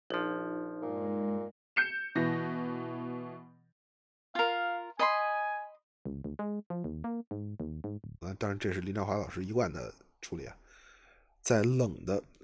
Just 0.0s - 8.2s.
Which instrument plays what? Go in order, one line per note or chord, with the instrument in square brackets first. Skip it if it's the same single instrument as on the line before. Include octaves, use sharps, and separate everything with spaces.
[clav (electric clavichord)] A#1 F3 [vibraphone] D#4
[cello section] G2 G#3 [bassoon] A#2
[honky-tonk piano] G6 C#7 E7
B2 E3 A#6
[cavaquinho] F4 A#4 [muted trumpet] F5
[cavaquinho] D#5 B5 C6 [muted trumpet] G#5
[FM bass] C#2
D2
G#3
F3
D#2
A#3
G#2
D#2
G#2
D1